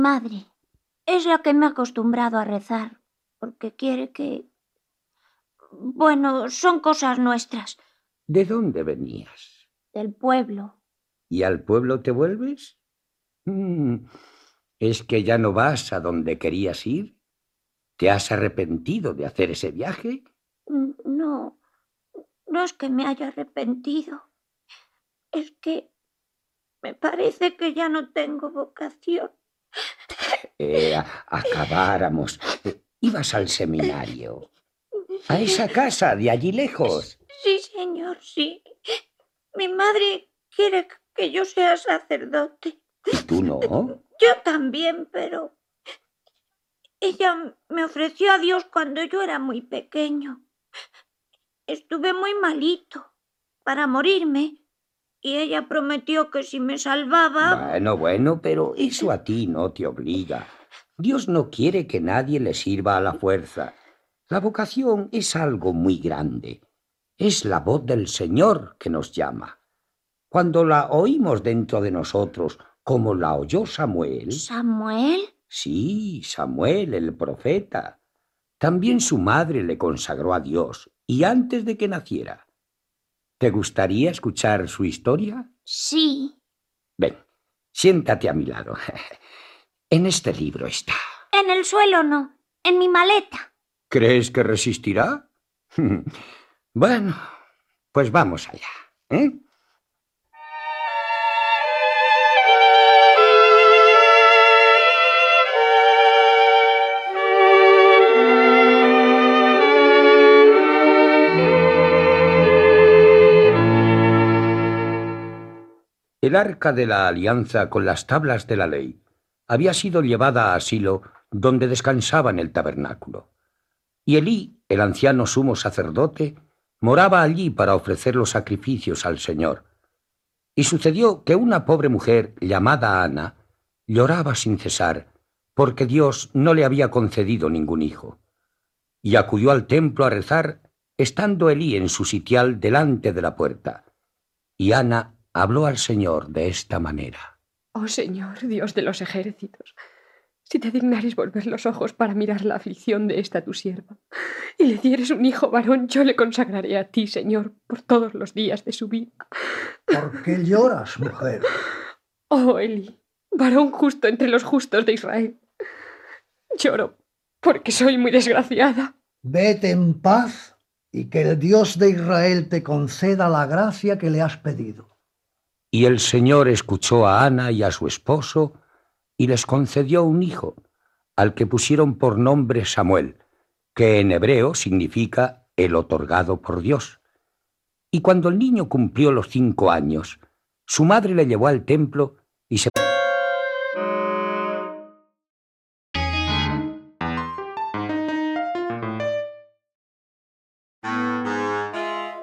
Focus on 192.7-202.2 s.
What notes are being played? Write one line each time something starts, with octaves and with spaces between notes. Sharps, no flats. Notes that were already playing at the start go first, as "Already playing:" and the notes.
C5 C#5 F5
F#3 G#3 D#4
E2 C#4 G#4
D#4
D3 G#3 A3
D#4
E2
C6
G4
A5
G#2
D#4
D#4
F5
F4
A#2
A2
D5
A2 B3
G#2
G#3 F4 E5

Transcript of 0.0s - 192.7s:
madre es la que me ha acostumbrado a rezar, porque quiere que... Bueno, son cosas nuestras. ¿De dónde venías? Del pueblo. ¿Y al pueblo te vuelves? Mm, ¿Es que ya no vas a donde querías ir? ¿Te has arrepentido de hacer ese viaje? No, no es que me haya arrepentido. Es que me parece que ya no tengo vocación. Eh, acabáramos. Ibas al seminario. A esa casa de allí lejos. Sí, señor, sí. Mi madre quiere que yo sea sacerdote. ¿Y tú no? Yo también, pero... Ella me ofreció a Dios cuando yo era muy pequeño. Estuve muy malito para morirme y ella prometió que si me salvaba... Bueno, bueno, pero eso a ti no te obliga. Dios no quiere que nadie le sirva a la fuerza. La vocación es algo muy grande. Es la voz del Señor que nos llama. Cuando la oímos dentro de nosotros, como la oyó Samuel. ¿Samuel? Sí, Samuel, el profeta. También su madre le consagró a Dios, y antes de que naciera. ¿Te gustaría escuchar su historia? Sí. Ven, siéntate a mi lado. En este libro está. En el suelo no, en mi maleta. ¿Crees que resistirá? Bueno, pues vamos allá. ¿eh? El arca de la alianza con las tablas de la ley había sido llevada a Silo, donde descansaba en el tabernáculo. Y Elí, el anciano sumo sacerdote, moraba allí para ofrecer los sacrificios al Señor. Y sucedió que una pobre mujer llamada Ana lloraba sin cesar, porque Dios no le había concedido ningún hijo. Y acudió al templo a rezar, estando Elí en su sitial delante de la puerta. Y Ana habló al Señor de esta manera. Oh Señor, Dios de los ejércitos, si te dignares volver los ojos para mirar la aflicción de esta tu sierva, y le dieres un hijo varón, yo le consagraré a ti, Señor, por todos los días de su vida. ¿Por qué lloras, mujer? Oh, Eli, varón justo entre los justos de Israel. Lloro porque soy muy desgraciada. Vete en paz y que el Dios de Israel te conceda la gracia que le has pedido. Y el Señor escuchó a Ana y a su esposo y les concedió un hijo, al que pusieron por nombre Samuel, que en hebreo significa el otorgado por Dios. Y cuando el niño cumplió los cinco años, su madre le llevó al templo y se